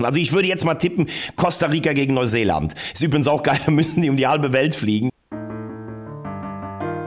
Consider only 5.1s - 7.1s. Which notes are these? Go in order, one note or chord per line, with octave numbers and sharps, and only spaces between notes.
A2 D#4
A2
A2
A2
D3
G2
G2
G2
D#3 F4